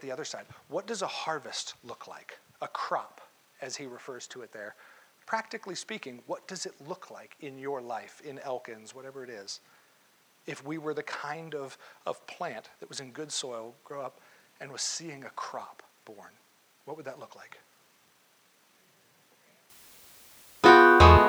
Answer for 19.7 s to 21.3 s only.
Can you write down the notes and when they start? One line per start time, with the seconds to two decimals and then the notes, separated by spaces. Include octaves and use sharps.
20.64 B3 F4 F#4 G#4 G5
21.00 E2 G#3 A3 B3 C#6 E6